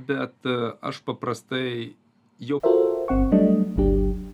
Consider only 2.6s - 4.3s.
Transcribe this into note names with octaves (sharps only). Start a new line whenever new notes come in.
F4 F#4 A4 A#4 C5 E5
G1 C4 F#5 C#6
F#3 G3 A3 D4 D#5
G1 C#2 F#3 D4 G4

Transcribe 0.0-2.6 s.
bet e, aš paprastai jau